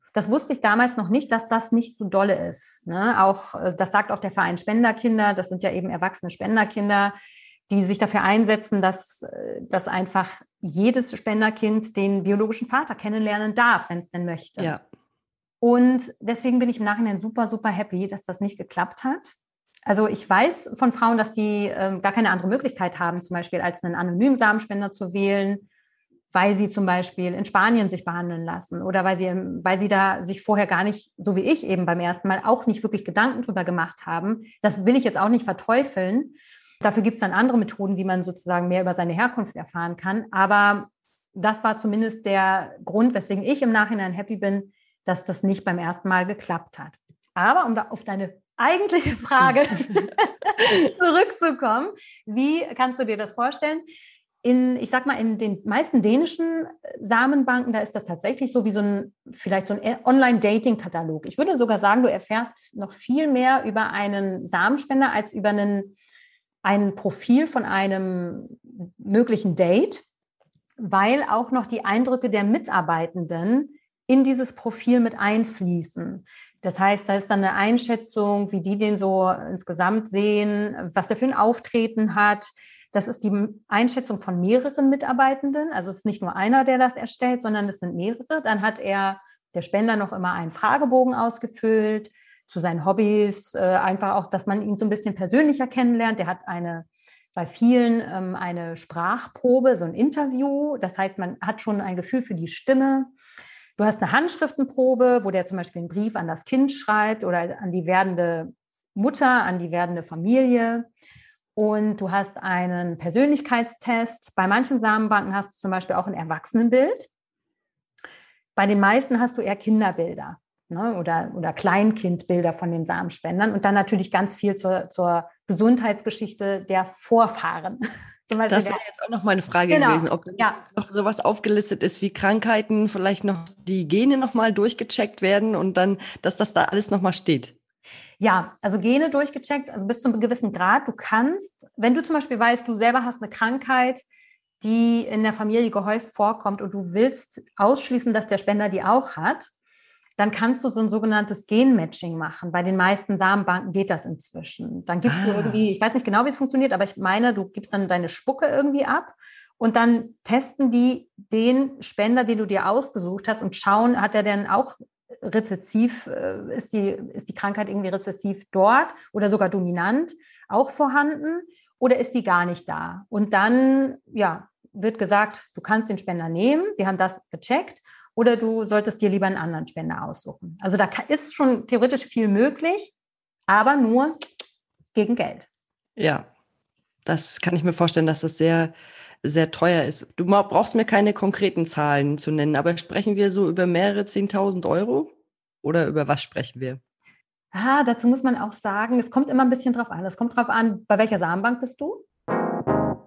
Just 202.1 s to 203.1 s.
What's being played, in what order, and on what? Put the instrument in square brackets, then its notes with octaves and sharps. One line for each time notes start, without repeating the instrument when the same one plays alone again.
[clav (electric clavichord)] E3 F3 G#3 A#3 C4 F#4
D#2 C3 D#3 G#3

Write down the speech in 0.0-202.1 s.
Das wusste ich damals noch nicht, dass das nicht so dolle ist. Ne? Auch, äh, das sagt auch der Verein Spenderkinder, das sind ja eben erwachsene Spenderkinder, die sich dafür einsetzen, dass, äh, dass einfach jedes Spenderkind den biologischen Vater kennenlernen darf, wenn es denn möchte. Ja. Und deswegen bin ich im Nachhinein super, super happy, dass das nicht geklappt hat. Also ich weiß von Frauen, dass die ähm, gar keine andere Möglichkeit haben, zum Beispiel als einen anonymen Samenspender zu wählen, weil sie zum Beispiel in Spanien sich behandeln lassen oder weil sie, weil sie da sich vorher gar nicht, so wie ich eben beim ersten Mal, auch nicht wirklich Gedanken drüber gemacht haben. Das will ich jetzt auch nicht verteufeln. Dafür gibt es dann andere Methoden, wie man sozusagen mehr über seine Herkunft erfahren kann. Aber das war zumindest der Grund, weswegen ich im Nachhinein happy bin, dass das nicht beim ersten Mal geklappt hat. Aber um da auf deine eigentliche Frage zurückzukommen, wie kannst du dir das vorstellen? In, ich sag mal, in den meisten dänischen Samenbanken, da ist das tatsächlich so wie so ein, vielleicht so ein Online-Dating-Katalog. Ich würde sogar sagen, du erfährst noch viel mehr über einen Samenspender als über einen, ein Profil von einem möglichen Date, weil auch noch die Eindrücke der Mitarbeitenden in dieses Profil mit einfließen. Das heißt, da ist dann eine Einschätzung, wie die den so insgesamt sehen, was er für ein Auftreten hat, das ist die Einschätzung von mehreren Mitarbeitenden. Also es ist nicht nur einer, der das erstellt, sondern es sind mehrere. Dann hat er, der Spender, noch immer einen Fragebogen ausgefüllt zu seinen Hobbys, äh, einfach auch, dass man ihn so ein bisschen persönlicher kennenlernt. Der hat eine bei vielen ähm, eine Sprachprobe, so ein Interview. Das heißt, man hat schon ein Gefühl für die Stimme. Du hast eine Handschriftenprobe, wo der zum Beispiel einen Brief an das Kind schreibt oder an die werdende Mutter, an die werdende Familie und du hast einen Persönlichkeitstest. Bei manchen Samenbanken hast du zum Beispiel auch ein Erwachsenenbild. Bei den meisten hast du eher Kinderbilder ne, oder, oder Kleinkindbilder von den Samenspendern und dann natürlich ganz viel zur, zur Gesundheitsgeschichte der Vorfahren. Das wäre jetzt auch noch meine Frage genau. gewesen, ob ja. noch sowas aufgelistet ist wie Krankheiten, vielleicht noch die Gene nochmal durchgecheckt werden und dann, dass das da alles nochmal steht. Ja, also Gene durchgecheckt, also bis zu einem gewissen Grad. Du kannst, wenn du zum Beispiel weißt, du selber hast eine Krankheit, die in der Familie gehäuft vorkommt und du willst ausschließen, dass der Spender die auch hat, dann kannst du so ein sogenanntes Genmatching machen. Bei den meisten Samenbanken geht das inzwischen. Dann gibst ah. du irgendwie, ich weiß nicht genau, wie es funktioniert, aber ich meine, du gibst dann deine Spucke irgendwie ab und dann testen die den Spender, den du dir ausgesucht hast und schauen, hat er denn auch rezessiv, äh, ist, die, ist die Krankheit irgendwie rezessiv dort oder sogar dominant auch vorhanden oder ist die gar nicht da? Und dann, ja, wird gesagt, du kannst den Spender nehmen, wir haben das gecheckt, oder du solltest dir lieber einen anderen Spender aussuchen. Also da ist schon theoretisch viel möglich, aber nur gegen Geld. Ja, das kann ich mir vorstellen, dass das sehr sehr teuer ist. Du brauchst mir keine konkreten Zahlen zu nennen, aber sprechen wir so über mehrere 10.000 Euro? Oder über was sprechen wir? Ah, dazu muss man auch sagen, es kommt immer ein bisschen drauf an. Es kommt drauf an, bei welcher Samenbank bist du?